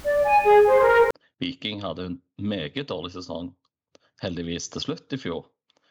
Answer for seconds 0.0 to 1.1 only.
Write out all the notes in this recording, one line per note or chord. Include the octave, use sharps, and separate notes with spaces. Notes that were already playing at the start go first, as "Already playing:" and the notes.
D5
G#5
G#4
C5
A#4